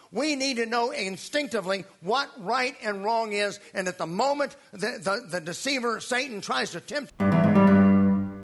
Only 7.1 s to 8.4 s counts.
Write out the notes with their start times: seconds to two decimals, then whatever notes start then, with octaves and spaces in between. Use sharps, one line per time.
7.20 G2
7.32 E2
7.44 G#2
7.55 G3
7.67 G2